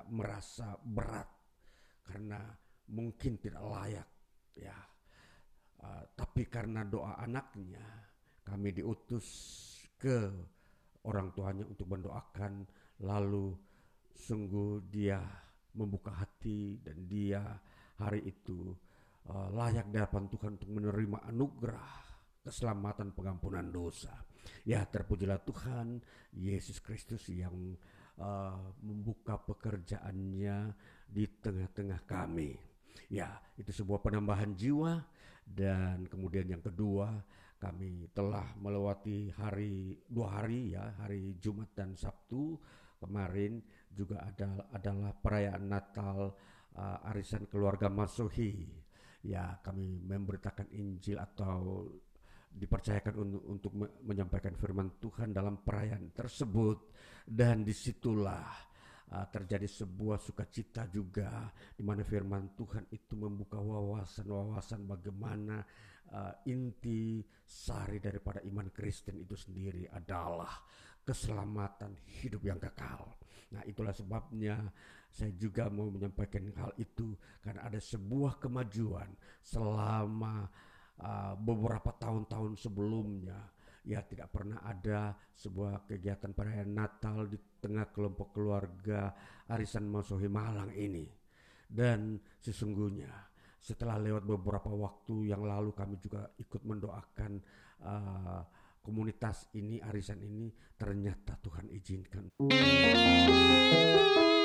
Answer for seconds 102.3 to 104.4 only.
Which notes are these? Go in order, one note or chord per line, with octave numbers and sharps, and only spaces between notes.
C#3
C4
F2 C#4
A#3
F4
F2
G4 G#4
C4
E3
G4
E4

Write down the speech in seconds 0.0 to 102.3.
merasa berat karena mungkin tidak layak ya uh, tapi karena doa anaknya kami diutus ke orang tuanya untuk mendoakan lalu sungguh dia membuka hati dan dia hari itu uh, layak di hadapan Tuhan untuk menerima anugerah keselamatan pengampunan dosa. Ya terpujilah Tuhan Yesus Kristus yang uh, membuka pekerjaannya di tengah-tengah kami. Ya, itu sebuah penambahan jiwa. Dan kemudian yang kedua kami telah melewati hari dua hari ya hari Jumat dan Sabtu. Kemarin juga ada adalah perayaan Natal uh, arisan keluarga Masohi ya kami memberitakan Injil atau dipercayakan untuk, untuk menyampaikan firman Tuhan dalam perayaan tersebut. Dan di situlah uh, terjadi sebuah sukacita juga di mana firman Tuhan itu membuka wawasan-wawasan bagaimana uh, inti sari daripada iman Kristen itu sendiri adalah keselamatan hidup yang kekal. Nah, itulah sebabnya saya juga mau menyampaikan hal itu karena ada sebuah kemajuan selama uh, beberapa tahun-tahun sebelumnya ya tidak pernah ada sebuah kegiatan perayaan Natal di tengah kelompok keluarga arisan Masohi Malang ini. Dan sesungguhnya setelah lewat beberapa waktu yang lalu kami juga ikut mendoakan uh, komunitas ini arisan ini ternyata Tuhan izinkan